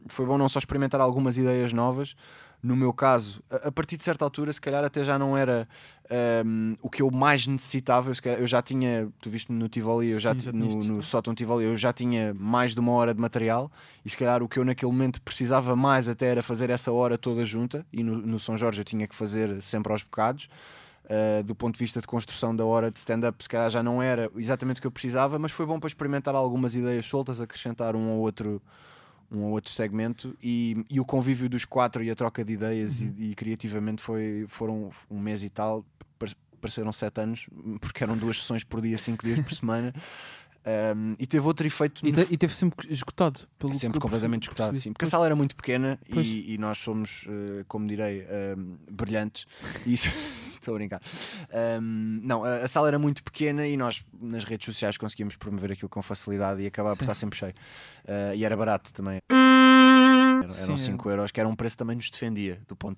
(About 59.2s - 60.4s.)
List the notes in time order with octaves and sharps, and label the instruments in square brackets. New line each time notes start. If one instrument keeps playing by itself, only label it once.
[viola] C4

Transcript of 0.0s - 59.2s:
foi bom não só experimentar algumas ideias novas, no meu caso, a, partir de certa altura, se calhar até já não era hum, o que eu mais necessitava. Eu, calhar- eu já tinha, tu viste no Tivoli, eu já Sim, ti- já no, no sótão Tivoli, eu já tinha mais de uma hora de material e se calhar o que eu naquele momento precisava mais até era fazer essa hora toda junta e no, no São Jorge eu tinha que fazer sempre aos bocados. Uh, do ponto de vista de construção da hora de stand-up, se calhar já não era exatamente o que eu precisava, mas foi bom para experimentar algumas ideias soltas, acrescentar um ou outro, um ou outro segmento e, e o convívio dos quatro e a troca de ideias Uhum. e, e criativamente foi, foram um mês e tal, par- pareceram sete anos, porque eram duas sessões por dia, cinco dias por semana. Um, e teve outro efeito E, no te- e teve sempre esgotado. Pelo sempre completamente percebi. sim. Porque a sala era muito pequena e, e nós somos, eh, como direi, ehm, brilhantes. Isso- Estou a brincar. Ehm, não, a, a sala era muito pequena e nós nas redes sociais conseguíamos promover aquilo com facilidade e acabava por estar sempre cheio. Eh, e era barato também,